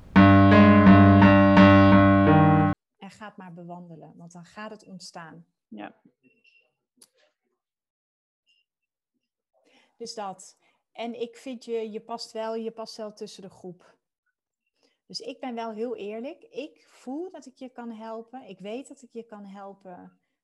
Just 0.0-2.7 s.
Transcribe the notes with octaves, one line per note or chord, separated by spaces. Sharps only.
G2
G#3
G2
G2
G2
G2
D#3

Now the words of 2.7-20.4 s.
En ga het maar bewandelen, want dan gaat het ontstaan. Ja, Dus dat. En ik vind je, je past wel, je past wel tussen de groep. Dus ik ben wel heel eerlijk. Ik voel dat ik je kan helpen. Ik weet dat ik je kan helpen.